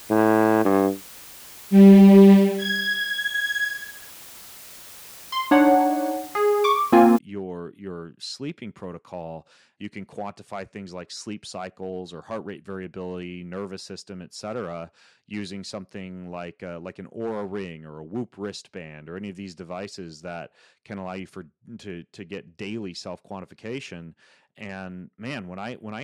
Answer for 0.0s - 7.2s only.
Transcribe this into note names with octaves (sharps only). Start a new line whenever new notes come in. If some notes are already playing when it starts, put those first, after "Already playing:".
A2
G2
G3
G#6
C6
D4 D#4 C#5 F#5
G#4
C#6 D6
A#3 C4 F4 G#5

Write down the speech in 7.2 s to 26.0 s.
your your sleeping protocol. You can quantify things like sleep cycles or heart rate variability, nervous system, etc., using something like uh, like an Oura ring or a Whoop Whoop wristband or any of these devices that can allow you for to to get daily self quantification. And man, when I when I